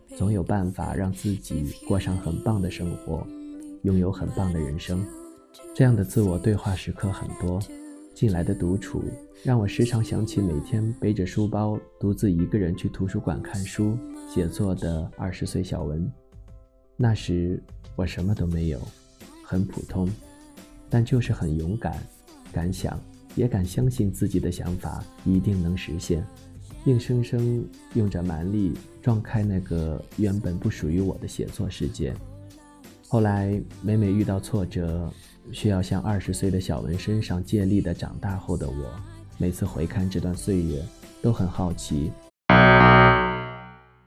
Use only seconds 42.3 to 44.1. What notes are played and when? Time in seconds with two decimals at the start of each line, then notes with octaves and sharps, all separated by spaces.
42.49 B1
42.80 B1